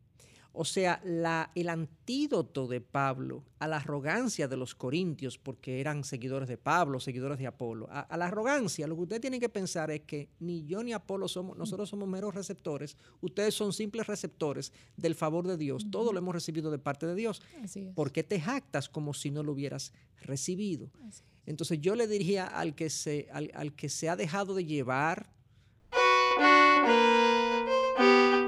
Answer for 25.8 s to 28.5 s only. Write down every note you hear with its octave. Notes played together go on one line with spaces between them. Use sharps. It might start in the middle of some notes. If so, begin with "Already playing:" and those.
F#4 B4
D4 F#4
A#3 B4
C5
B3 G4